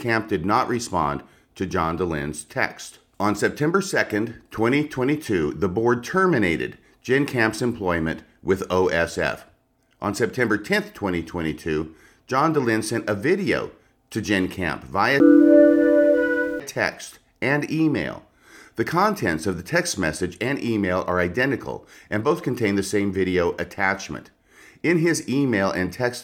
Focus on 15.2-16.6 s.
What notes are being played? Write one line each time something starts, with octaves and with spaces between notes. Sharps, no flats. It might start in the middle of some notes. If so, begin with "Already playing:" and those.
Already playing: D4 E4 B4
D5
B4
B4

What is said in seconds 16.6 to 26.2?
text and email. The contents of the text message and email are identical and both contain the same video attachment. In his email and text